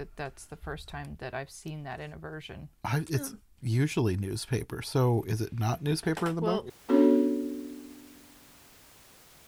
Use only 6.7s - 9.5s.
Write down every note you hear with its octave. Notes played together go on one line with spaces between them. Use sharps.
B3 C#4 D4 F#4 A4 C#5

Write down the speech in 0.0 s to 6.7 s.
that that's the first time that I've seen that in a version. I, it's usually newspaper. So, is it not newspaper in the Well, book?